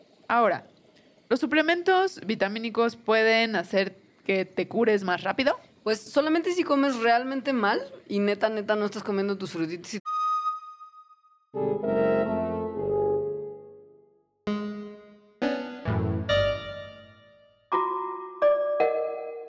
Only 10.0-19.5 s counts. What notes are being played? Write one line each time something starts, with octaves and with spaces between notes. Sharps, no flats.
D#6
G#1 C3 G3 G#4 A4
F#1 G#3 C4 A#4 E5
F2 A3
G1 G#4
G#3
B3 C#4 D4
F#2 A2 E3
G1 D5 D#5 F6 A#6
F4 F#4 A#5 D6
D5 D6
A#4 D#5 F#5